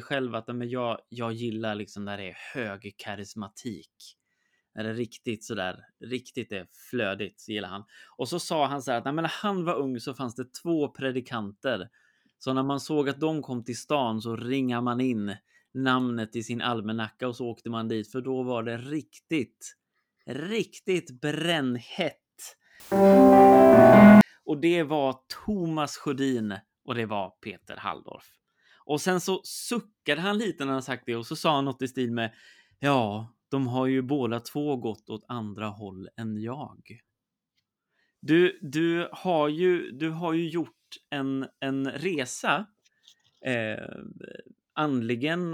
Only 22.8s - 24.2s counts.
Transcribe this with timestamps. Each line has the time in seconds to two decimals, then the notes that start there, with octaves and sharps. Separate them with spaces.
22.92 G3
23.12 C4
23.32 G4
23.52 E4
23.72 B2
23.93 G#3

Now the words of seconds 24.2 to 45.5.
Och det var Thomas Sjödin och det var Peter Halldorf. Och sen så suckade han lite när han sagt det och så sa han något i stil med Ja, de har ju båda två gått åt andra håll än jag. Du, du, har, ju, du har ju gjort en, en resa eh, andligen